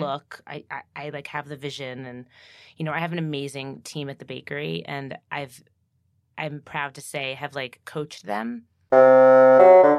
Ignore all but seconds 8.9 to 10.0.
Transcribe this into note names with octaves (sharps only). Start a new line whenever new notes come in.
C3
F#3
D3